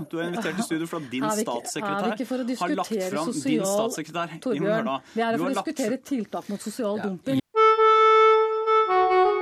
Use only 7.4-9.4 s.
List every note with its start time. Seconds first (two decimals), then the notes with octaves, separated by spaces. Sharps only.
7.56 A4
7.78 A4
8.65 A4
8.88 F#4
9.09 F#4
9.24 G#4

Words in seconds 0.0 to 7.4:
Du er invitert til studio fordi din statssekretær har lagt fram din statssekretær Torbjørn, vi er her for å diskutere tiltak mot sosial dumping.